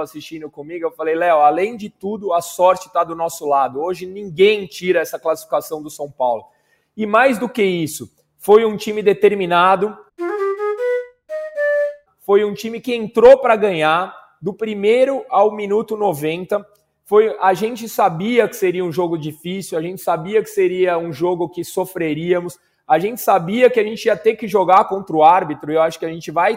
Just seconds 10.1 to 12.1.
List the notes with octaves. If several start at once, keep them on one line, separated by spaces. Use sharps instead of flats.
F4
G#4
G4
G#4
B4
D#5
D5